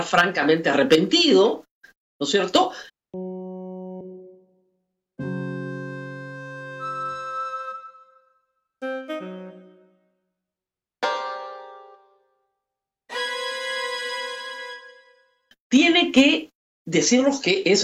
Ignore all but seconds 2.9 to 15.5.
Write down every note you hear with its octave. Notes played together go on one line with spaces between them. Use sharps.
F#3
C#3 F#3 C5
E6
C4
D#4
F#3
G4 G#4 A#4 C5 D5
B4 C5 B5 G#6 B6